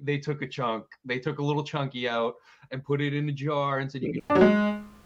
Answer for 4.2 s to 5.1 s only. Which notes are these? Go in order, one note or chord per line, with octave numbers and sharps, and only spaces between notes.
D4
F#3
G#3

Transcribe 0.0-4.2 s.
They took a chunk. They took a little chunky out and put it in a jar and said, "You Mm-hmm.